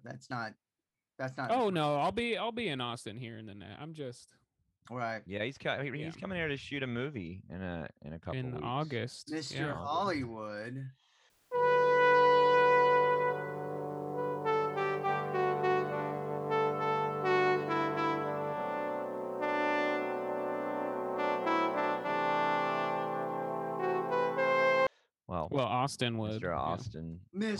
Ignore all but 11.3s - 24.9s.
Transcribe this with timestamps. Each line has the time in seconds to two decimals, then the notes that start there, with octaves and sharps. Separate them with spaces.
11.53 G2 D3 F#3 B4
14.15 B4
14.44 A4
14.74 G4
15.03 G2 D3 A3 G4
15.32 F#4
15.61 F#4
15.90 D4
16.50 A4
16.79 A4
17.22 F#4
17.66 E4
17.96 E4
18.25 D4
18.54 B2 F#3 A3 C4
19.41 D4
20.28 D4
21.17 D4
21.45 E4
21.74 D4
22.03 C3 E3 A3 C4 D4
23.79 F#4
24.09 B4
24.37 C5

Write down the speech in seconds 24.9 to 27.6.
Well, Well, Austin would. Mr. Austin, Mr.